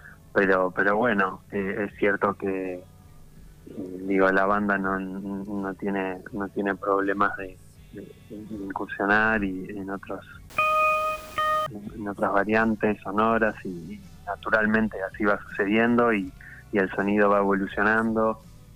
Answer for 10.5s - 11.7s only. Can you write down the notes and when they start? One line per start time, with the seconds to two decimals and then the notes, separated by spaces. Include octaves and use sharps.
10.58 D#5
11.38 D#5